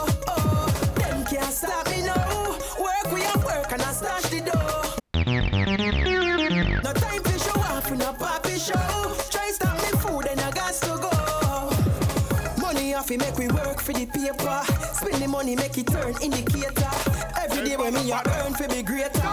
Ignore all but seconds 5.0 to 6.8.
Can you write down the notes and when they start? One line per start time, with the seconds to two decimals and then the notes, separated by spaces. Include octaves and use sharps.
5.14 E2
5.27 B2
5.41 F#1
5.52 G2
5.67 G3
5.79 G#3
5.92 C#2
6.06 F#4
6.22 F4
6.38 D#4
6.50 F3
6.62 G1